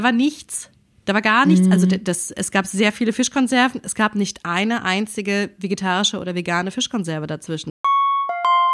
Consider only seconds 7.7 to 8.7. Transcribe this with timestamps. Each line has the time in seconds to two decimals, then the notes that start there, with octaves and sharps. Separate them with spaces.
7.84 C#6
8.29 F5
8.45 C6